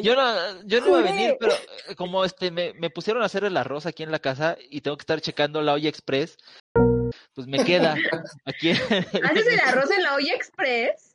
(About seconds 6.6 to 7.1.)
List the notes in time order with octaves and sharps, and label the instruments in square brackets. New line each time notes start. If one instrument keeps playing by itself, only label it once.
[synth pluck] B1 B2 F#3 B3 A#4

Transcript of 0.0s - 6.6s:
Yo no, yo no iba a venir, pero eh, como este me, me pusieron a hacer el arroz aquí en la casa y tengo que estar checando la olla express,